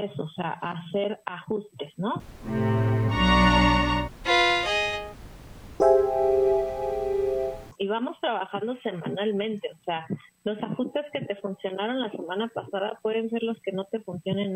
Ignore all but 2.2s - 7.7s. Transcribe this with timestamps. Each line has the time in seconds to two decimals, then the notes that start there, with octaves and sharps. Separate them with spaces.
2.45 A2 C3
3.12 B1 F#3 D4 A#5 C#6
4.26 F4 B4
4.65 G#4 D#5
5.80 G4 G#4 C5 E5 G5 G#5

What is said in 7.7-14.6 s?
Y vamos trabajando semanalmente, o sea, los ajustes que te funcionaron la semana pasada pueden ser los que no te funcionen